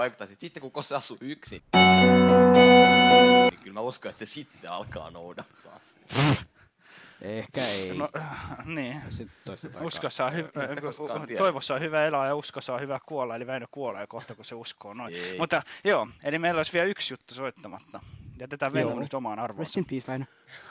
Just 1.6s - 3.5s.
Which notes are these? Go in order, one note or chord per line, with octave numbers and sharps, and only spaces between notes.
F#2 F#5
B3
B3
B3 F#5
B3
B3